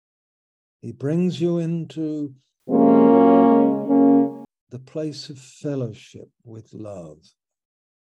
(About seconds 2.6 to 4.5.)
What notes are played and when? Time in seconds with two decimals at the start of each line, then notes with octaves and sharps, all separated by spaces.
2.68 C3 F3 G#3 A#3 C#4
3.08 A#2 F#3
3.47 C#3 G#3
3.86 C#3 F#3 A#3 C#4